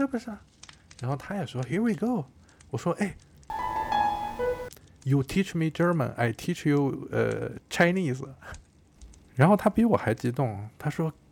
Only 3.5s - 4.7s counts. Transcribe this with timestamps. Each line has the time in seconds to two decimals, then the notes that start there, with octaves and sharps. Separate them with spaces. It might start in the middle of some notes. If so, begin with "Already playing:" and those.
Already playing: G#5 A5
3.59 B5
3.76 A5
3.92 G#5
4.39 B4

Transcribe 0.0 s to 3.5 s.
这不是？然后他也说 Here we go。我说哎